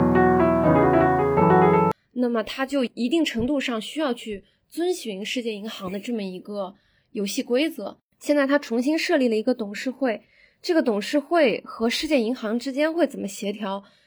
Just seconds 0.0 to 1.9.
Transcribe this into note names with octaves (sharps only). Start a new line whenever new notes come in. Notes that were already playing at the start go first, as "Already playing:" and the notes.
Already playing: E2 B2 F#3
F#4
E4
E2 C#3 E3 D#4
G#4
F#4
E4
F#4
G#4
F#2 E3 A4
F#4
G#4
A4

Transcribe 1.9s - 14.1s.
那么它就一定程度上需要去遵循世界银行的这么一个游戏规则。现在它重新设立了一个董事会。这个董事会和世界银行之间会怎么协调？